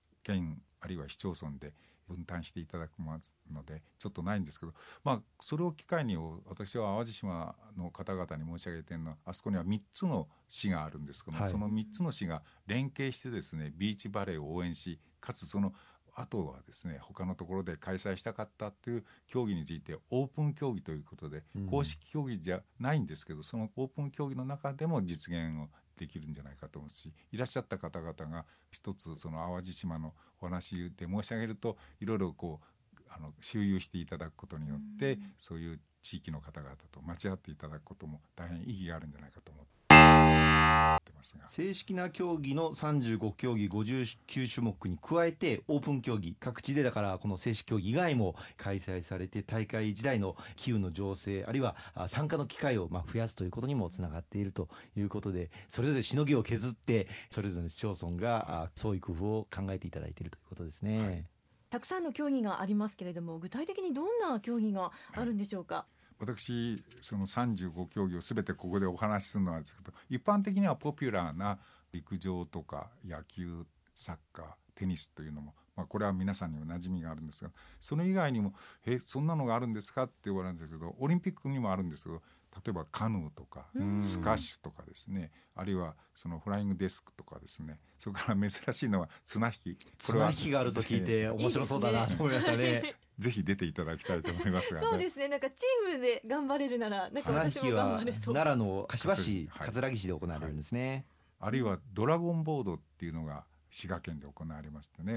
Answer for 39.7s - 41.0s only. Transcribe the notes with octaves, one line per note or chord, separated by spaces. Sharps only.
D#2 C7 E7